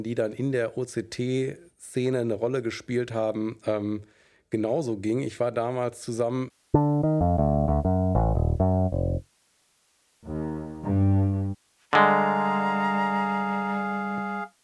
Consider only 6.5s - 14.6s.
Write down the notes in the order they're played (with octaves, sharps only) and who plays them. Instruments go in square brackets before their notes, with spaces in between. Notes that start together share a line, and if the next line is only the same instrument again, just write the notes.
[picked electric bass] D3
D#3
F2
D2
D2
F#2
A1
D#1
F#2
F1
[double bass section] D#2
G2
[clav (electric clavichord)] D3 G#3 [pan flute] G3 [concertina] G#4 F5 [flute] A#5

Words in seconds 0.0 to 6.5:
die dann in der OCT-Szene eine Rolle gespielt haben, ähm, genauso ging. Ich war damals zusammen